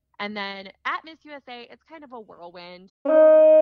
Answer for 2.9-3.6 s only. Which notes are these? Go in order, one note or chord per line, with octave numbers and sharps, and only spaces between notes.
C#4
D#4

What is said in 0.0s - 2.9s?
And then at Miss USA, it's kind of a whirlwind.